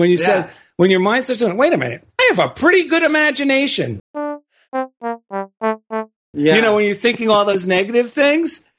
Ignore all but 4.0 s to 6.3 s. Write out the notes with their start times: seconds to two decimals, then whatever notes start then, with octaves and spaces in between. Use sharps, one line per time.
4.15 D4
4.73 C4
5.03 A#3
5.32 G3
5.62 A3
5.92 A3